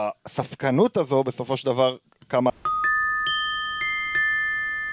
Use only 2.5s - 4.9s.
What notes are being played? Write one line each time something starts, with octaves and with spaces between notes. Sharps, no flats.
D#6
A6
G7
C7
A6